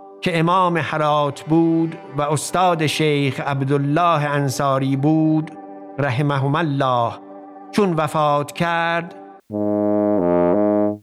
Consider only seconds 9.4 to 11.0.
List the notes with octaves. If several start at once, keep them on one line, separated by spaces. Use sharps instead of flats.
G#2
F2
G#2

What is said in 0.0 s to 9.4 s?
که امام حرات بود و استاد شیخ عبدالله انصاری بود رحمهم الله. چون وفات کرد